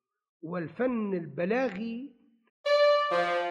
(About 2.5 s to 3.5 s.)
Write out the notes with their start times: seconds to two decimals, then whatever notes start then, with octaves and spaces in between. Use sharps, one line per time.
2.66 D5
3.10 F3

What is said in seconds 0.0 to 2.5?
والفن البلاغي